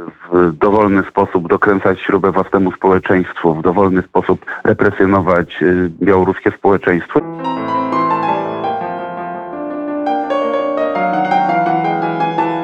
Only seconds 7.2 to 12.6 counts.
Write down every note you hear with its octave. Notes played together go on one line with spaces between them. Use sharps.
E3
C4
A#5
A2
B5
C4
E3 C6
A2 A5
G#5
G3 A5
A2
A#3 G5
F3
F3
F3
F3
D4
D4
D4
A#3 G5
D4
C#5
A#3
C#5
D4
A#3 D#5
F#3 F5
D#3 F#5
F#5
F#3 G5
E3 F5
E3 F#5
G#3 G5
E3 G#5
E3 G#5
E3 A5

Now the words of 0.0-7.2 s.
w dowolny sposób dokręcać śrubę własnemu społeczeństwu, w dowolny sposób represjonować y, białoruskie społeczeństwo.